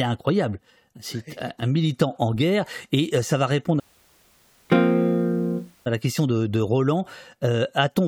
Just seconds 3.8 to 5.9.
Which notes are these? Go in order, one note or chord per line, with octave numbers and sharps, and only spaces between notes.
F3 A#3 C4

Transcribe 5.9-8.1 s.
à la question de, Roland. Euh, a-t-on